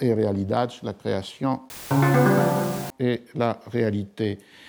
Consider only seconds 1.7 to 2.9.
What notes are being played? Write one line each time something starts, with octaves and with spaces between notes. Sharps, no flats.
C#3
F4
B3
G3
F3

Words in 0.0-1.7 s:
et Realidad, la création